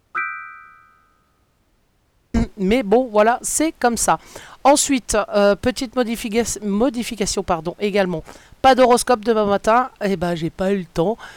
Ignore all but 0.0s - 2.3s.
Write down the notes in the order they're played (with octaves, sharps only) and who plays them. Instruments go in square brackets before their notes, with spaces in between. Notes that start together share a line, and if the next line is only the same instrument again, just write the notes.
[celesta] D#6 E6 F#6 G6 B6 D7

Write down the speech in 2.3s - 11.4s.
mais bon, voilà, c'est comme ça. Ensuite, euh, petite modifica- modification pardon, également. Pas d'horoscope demain matin, et ben j'ai pas eu le temps